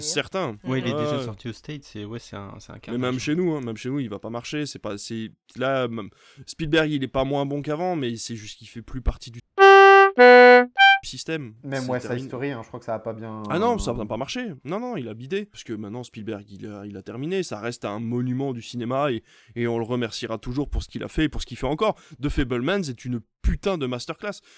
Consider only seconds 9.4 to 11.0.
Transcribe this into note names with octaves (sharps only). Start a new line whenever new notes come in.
G4
B3
G5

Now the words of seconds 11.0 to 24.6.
système. Même West Side Story, je crois que ça a pas bien. Ah non, ça va pas marcher. Non, non, il a bidé parce que maintenant Spielberg, il a, il a terminé. Ça reste un monument du cinéma et et on le remerciera toujours pour ce qu'il a fait et pour ce qu'il fait encore. The Fablemans est une putain de masterclass.